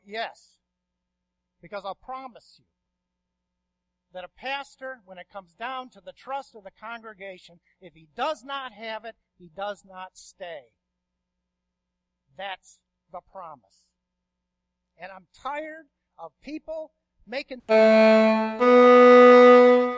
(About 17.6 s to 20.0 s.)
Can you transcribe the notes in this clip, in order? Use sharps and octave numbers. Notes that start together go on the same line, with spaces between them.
A3
B3